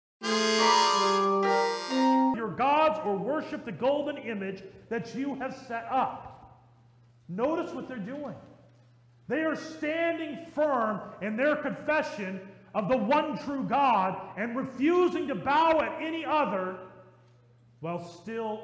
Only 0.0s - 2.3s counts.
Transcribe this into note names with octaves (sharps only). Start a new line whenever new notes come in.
F3 A3 G#4 C6
F#4 D5 A#5 B5 D6
G3
F3 G4 A#4
C4 A#5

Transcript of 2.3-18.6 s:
your gods or worship the golden image that you have set up. Notice what they're doing. They are standing firm in their confession of the one true God and refusing to bow at any other while still